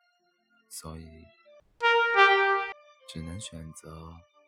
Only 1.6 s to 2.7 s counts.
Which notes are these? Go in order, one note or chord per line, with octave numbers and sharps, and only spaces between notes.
A#4
G4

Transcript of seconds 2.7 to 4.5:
只能选择